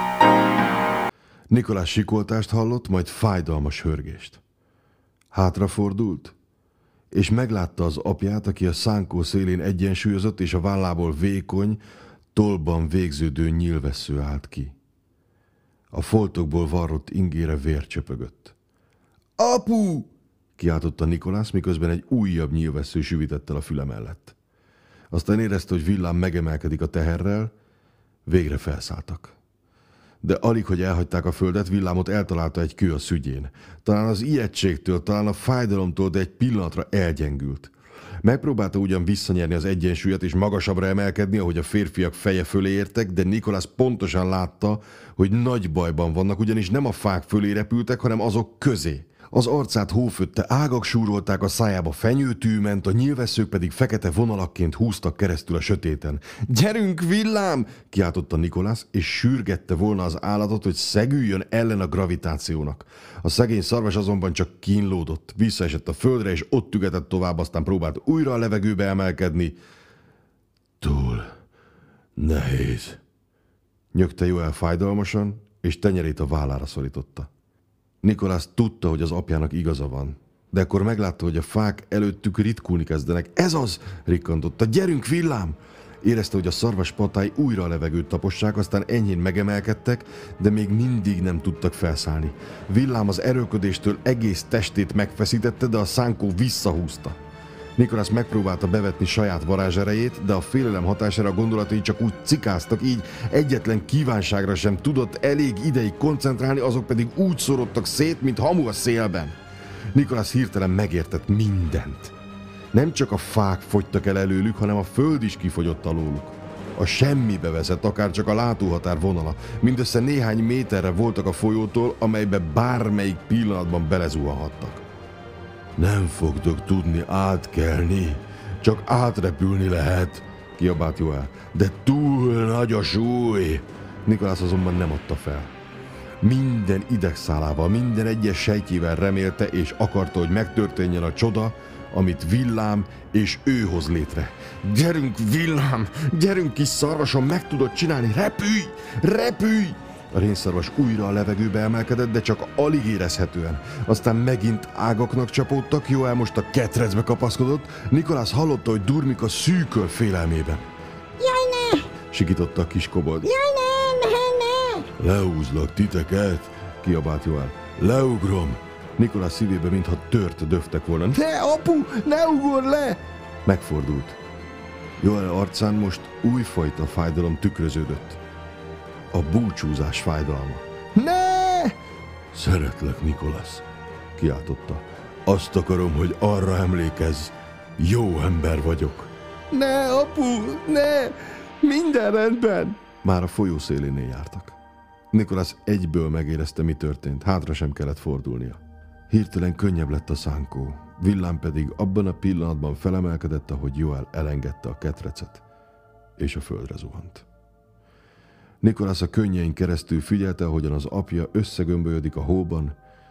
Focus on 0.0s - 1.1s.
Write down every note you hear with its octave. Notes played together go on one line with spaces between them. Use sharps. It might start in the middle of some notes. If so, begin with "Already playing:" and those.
Already playing: B1 A#5
A#2 G3 C4 D#4 A#5
B1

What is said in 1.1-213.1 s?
Nikolás sikoltást hallott, majd fájdalmas hörgést. Hátrafordult, és meglátta az apját, aki a szánkó szélén egyensúlyozott, és a vállából vékony, tolban végződő nyílvesző állt ki. A foltokból varrott ingére vér csöpögött. Apu! kiáltotta Nikolász, miközben egy újabb nyílvesző süvített el a füle mellett. Aztán érezte, hogy villám megemelkedik a teherrel, végre felszálltak de alig, hogy elhagyták a földet, villámot eltalálta egy kő a szügyén. Talán az ijegységtől, talán a fájdalomtól, de egy pillanatra elgyengült. Megpróbálta ugyan visszanyerni az egyensúlyat és magasabbra emelkedni, ahogy a férfiak feje fölé értek, de Nikolász pontosan látta, hogy nagy bajban vannak, ugyanis nem a fák fölé repültek, hanem azok közé. Az arcát hófötte, ágak súrolták a szájába fenyőtű ment, a nyilvesszők pedig fekete vonalakként húztak keresztül a sötéten. Gyerünk, villám! kiáltotta Nikolász, és sürgette volna az állatot, hogy szegüljön ellen a gravitációnak. A szegény szarvas azonban csak kínlódott, visszaesett a földre, és ott tügetett tovább, aztán próbált újra a levegőbe emelkedni. Túl nehéz, nyögte Joel fájdalmasan, és tenyerét a vállára szorította. Nikolász tudta, hogy az apjának igaza van, de akkor meglátta, hogy a fák előttük ritkulni kezdenek. Ez az! rikkantotta. Gyerünk, villám! Érezte, hogy a szarvas patály újra a levegőt tapossák, aztán enyhén megemelkedtek, de még mindig nem tudtak felszállni. Villám az erőködéstől egész testét megfeszítette, de a szánkó visszahúzta. Nikolász megpróbálta bevetni saját varázserejét, de a félelem hatására a gondolatai csak úgy cikáztak, így egyetlen kívánságra sem tudott elég ideig koncentrálni, azok pedig úgy szorodtak szét, mint hamu a szélben. Nikolász hirtelen megértett mindent. Nem csak a fák fogytak el előlük, hanem a föld is kifogyott alóluk. A semmibe vezet, akár csak a látóhatár vonala. Mindössze néhány méterre voltak a folyótól, amelybe bármelyik pillanatban belezuhanhattak. Nem fogtok tudni átkelni, csak átrepülni lehet, kiabált Joel. De túl nagy a súly. Nikolász azonban nem adta fel. Minden idegszálával, minden egyes sejtjével remélte és akarta, hogy megtörténjen a csoda, amit villám és ő hoz létre. Gyerünk, villám! Gyerünk, kis szarvasom, meg tudod csinálni! Repülj! Repülj! A rénszarvas újra a levegőbe emelkedett, de csak alig érezhetően. Aztán megint ágaknak csapódtak, Joel most a ketrecbe kapaszkodott, Nikolász hallotta, hogy durmik a szűköl félelmében. Jaj, ne! Sikította a kis kobold. Jaj, ne, ne, ne! Leúzlak titeket, kiabált Joel. Leugrom. Nikolász szívébe mintha tört döftek volna. Ne, apu, ne ugor le! Megfordult. Joel arcán most újfajta fájdalom tükröződött a búcsúzás fájdalma. Ne! Szeretlek, Nikolasz, kiáltotta. Azt akarom, hogy arra emlékezz, jó ember vagyok. Ne, apu, ne! Minden rendben! Már a folyó szélénél jártak. Nikolász egyből megérezte, mi történt, hátra sem kellett fordulnia. Hirtelen könnyebb lett a szánkó, villám pedig abban a pillanatban felemelkedett, ahogy Joel elengedte a ketrecet, és a földre zuhant. Nikolász a könnyein keresztül figyelte, ahogyan az apja összegömbölyödik a hóban,